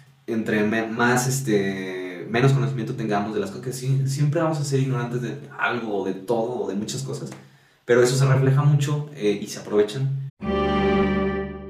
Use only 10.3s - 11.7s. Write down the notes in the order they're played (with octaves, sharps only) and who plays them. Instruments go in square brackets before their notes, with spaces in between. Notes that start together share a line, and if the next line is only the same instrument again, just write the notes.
[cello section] D2 G3 G4 D5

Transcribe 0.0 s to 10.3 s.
Entre más, este, menos conocimiento tengamos de las cosas, que sí, siempre vamos a ser ignorantes de algo, de todo, de muchas cosas, pero eso se refleja mucho eh, y se aprovechan